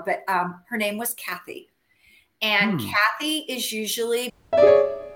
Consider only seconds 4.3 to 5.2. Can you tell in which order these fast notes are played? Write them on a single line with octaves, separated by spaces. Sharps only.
E5 D5 G#4 C#5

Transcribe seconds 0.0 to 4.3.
but um, her name was Kathy. And hmm. Kathy is usually